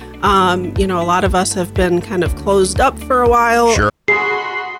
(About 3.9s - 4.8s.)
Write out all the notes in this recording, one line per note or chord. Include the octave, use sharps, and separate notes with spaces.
F#4 G#4 B5 C6 C7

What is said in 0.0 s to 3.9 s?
Um, you know, a lot of us have been kind of closed up for a while, sure.